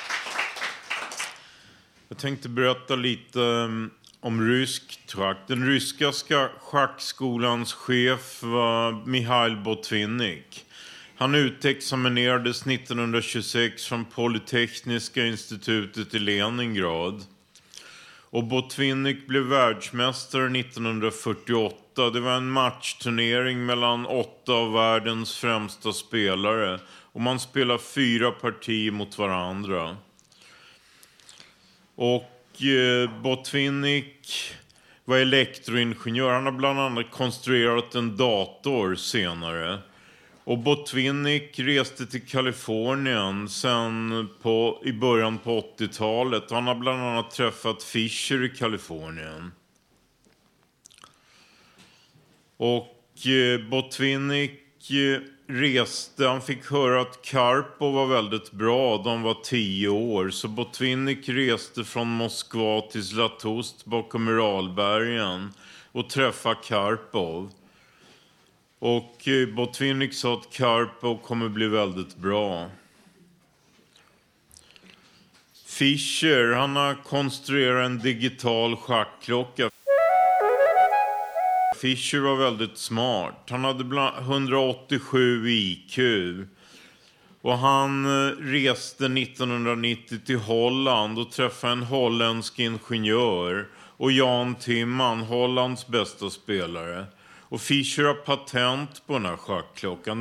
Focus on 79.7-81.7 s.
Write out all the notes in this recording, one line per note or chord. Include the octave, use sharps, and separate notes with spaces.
C#5
E5
F#5
G#4
B4
C#5
E5
F#5
G#5
E5
F#5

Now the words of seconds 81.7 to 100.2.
Fischer var väldigt smart. Han hade 187 IQ. Och han eh, reste 1990 till Holland och träffade en holländsk ingenjör. Och Jan Timman, Hollands bästa spelare. Och Fischer har patent på den här schackklockan.